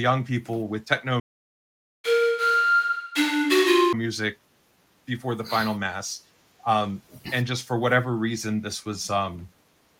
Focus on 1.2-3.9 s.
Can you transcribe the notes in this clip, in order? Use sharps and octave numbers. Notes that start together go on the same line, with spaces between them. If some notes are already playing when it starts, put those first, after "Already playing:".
A#4
F6
D4
F#4
F4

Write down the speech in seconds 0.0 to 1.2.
young people with techno